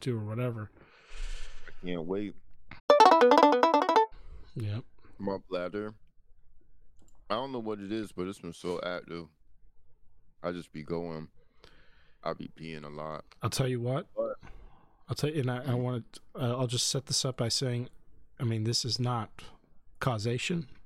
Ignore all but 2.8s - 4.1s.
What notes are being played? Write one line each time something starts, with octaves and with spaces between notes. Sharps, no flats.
D5
A4
F#4
E4
B3
D4
E4
D4
B3
E4
D4
F#4
E4
A4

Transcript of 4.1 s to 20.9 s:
Yep. My bladder. I don't know what it is, but it's been so active. I just be going. I be peeing a lot. I'll tell you what. I'll tell you, and I, I want to. Uh, I'll just set this up by saying, I mean, this is not causation,